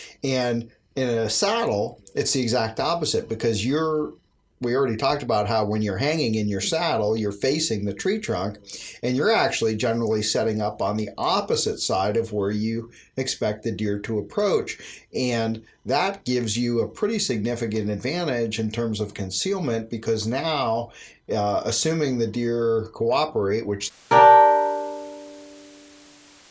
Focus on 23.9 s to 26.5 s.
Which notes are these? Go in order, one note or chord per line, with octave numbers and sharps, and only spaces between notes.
D4 G4 A#4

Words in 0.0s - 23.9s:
And in a saddle, it's the exact opposite because you're we already talked about how when you're hanging in your saddle, you're facing the tree trunk and you're actually generally setting up on the opposite side of where you expect the deer to approach. And that gives you a pretty significant advantage in terms of concealment because now uh, assuming the deer cooperate, which